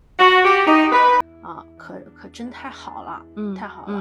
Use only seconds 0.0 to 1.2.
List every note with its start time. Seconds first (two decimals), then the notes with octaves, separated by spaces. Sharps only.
0.19 F#4
0.45 G4
0.67 D#4
0.92 B4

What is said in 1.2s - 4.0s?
啊，可可真太好了，嗯，太好了。